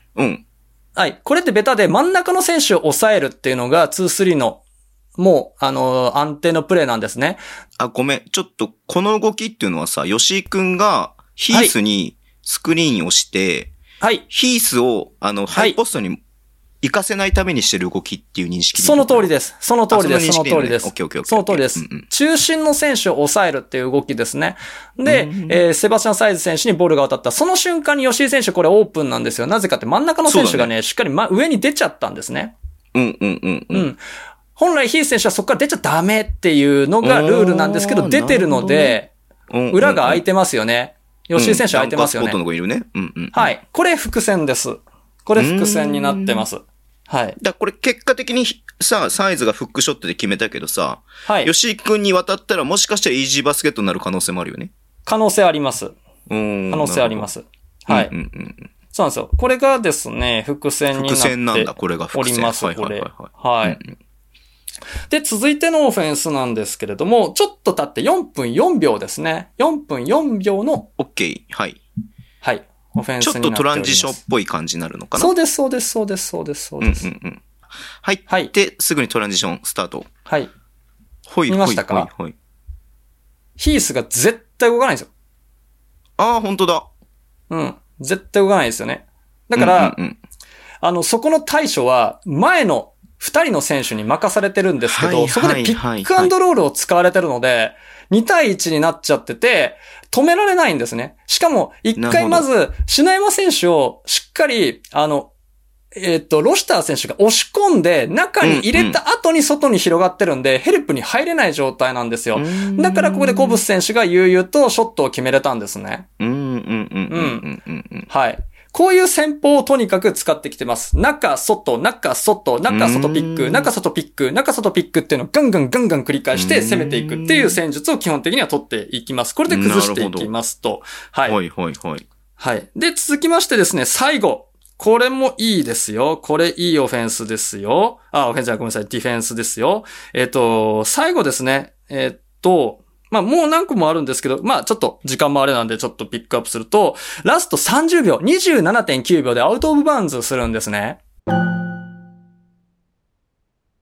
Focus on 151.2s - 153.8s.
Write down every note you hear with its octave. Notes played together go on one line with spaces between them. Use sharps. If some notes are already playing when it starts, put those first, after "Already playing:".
A2 F3 G5 F#6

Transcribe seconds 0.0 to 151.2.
うん。はい。これってベタで真ん中の選手を抑えるっていうのが2-3の、もう、あのー安定のプレーなんですね。あ、ごめん。ちょっと、この動きっていうのはさ、吉井くんがヒースにスクリーンをして、はい。ヒースを、あの、ハイポストに行かせないためにしてる動きっていう認識その通りでです。その通りです。あその通りですその通りです。中心の選手を抑えるっていう動きですね。で、えーセバスチャン・サイズ選手にボールが渡った。その瞬間に吉井選手これオープンなんですよ。なぜかって真ん中の選手がそうだね、しっかり、ま、上に出ちゃったんですね。うんうんうんう。うんん。本来ヒース選手はそこから出ちゃダメっていうのがルールなんですけど、出てるので、裏が空いてますよね。吉井選手空いてますよねうんダンカースポット。の子いるね。うんうん。。はいい。これ伏線です。これ伏線になってます。はい。だこれ結果的にさ、サイズがフックショットで決めたけどさ、はい。吉井くんに渡ったらもしかしたらイージーバスケットになる可能性もあるよね。可能性あります。うん。可能性ありまなす。はい。うんうんうんそうなんですよ。これがですね、伏線になって伏線なんだ、これがお伏線。ります、はい。はいはいはい。はい。で、続いてのオフェンスなんですけれども、ちょっと経って4分4秒ですね。4分4秒の、オッケー。はい。はい、オフェンスちょっとトランジションっンぽい感じになるのかな？そうです、そうです、そうです、そうです、そうです。うんうんうん。入はいって、すぐにトランジションスタート。はい。ほい見ましたか？ほい。ヒースが絶対動かないんですよ。ああ、本当だ。うん。絶対動かないですよね。だから、うんうんうんあの、そこの対処は、前の二人の選手に任されてるんですけど、はいそこでピックアンドロールを使われてるので、2対1になっちゃってて、止められないんですね。しかも、一回まず、篠山選手をしっかり、あの、えっ、と、ロシター選手が押し込んで、中に入れた後に外に広がってるんで、ヘルプに入れない状態なんですよ。だからここでコブス選手が悠々とショットを決めれたんですね。うんうんうんうんうんうんうん。はい。こういう戦法をとにかく使ってきてます。中、外、中、外、中、外ピック、うん中、外ピック、中、外ピックっていうのをガンガンガンガン繰り返して攻めていくっていう戦術を基本的には取っていきます。これで崩していきますと。はい。はいはいはい。はい。で、続きましてですね、最後。これもいいですよ。これいいオフェンスですよ。あ、オフェンスじごめんなさい。ディフェンスですよ。えっ、と、最後ですね。えっ、と、まあ、もう何個もあるんですけど、まあ、ちょっと時間もあれなんでちょっとピックアップすると、ラスト30秒、27.9秒でアウトオブバウンズするんですね。